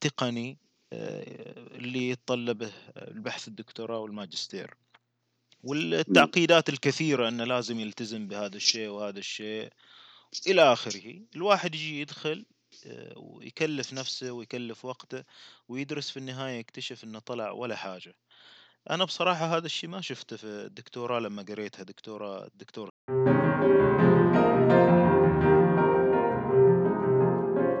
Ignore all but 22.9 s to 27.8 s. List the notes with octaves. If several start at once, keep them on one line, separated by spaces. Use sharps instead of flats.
C3
D#3 G#3 C#4
D#3
G3 C#4
C#2
C3 F3 G#3
F3
A#3 D#4 A#4 D#5
C3
F3 A#3 F4 C5
F2
D#3 G3
D#2
D#3 G3 A#3
F3
C4 D#4 G4 A#4
G3
A#3 F4 A#4
C#2
C3 G3
F3
G#3 D#4
C3
F3 A#3 F4 G#4
G3
C#4 F4 C5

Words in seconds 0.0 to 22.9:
تقني. آه، اللي يتطلبه البحث الدكتوراه والماجستير. والتعقيدات الكثيرة أنه لازم يلتزم بهذا الشيء وهذا الشيء إلى آخره. الواحد يجي يدخل آه، ويكلف نفسه ويكلف وقته ويدرس في النهاية يكتشف إنه طلع ولا حاجة. أنا بصراحة هذا الشيء ما شفته في الدكتوراه لما قريتها دكتورة الدكتور